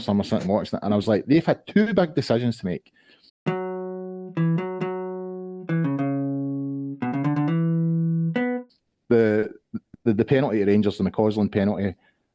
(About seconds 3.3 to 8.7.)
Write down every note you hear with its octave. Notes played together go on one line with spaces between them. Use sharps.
F#3
E3
F#3
F#3
E3
C#3
C#3
B2
C#3
D3
D3
E3
B3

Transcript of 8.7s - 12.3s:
The the, the penalty at Rangers, the McCausland penalty,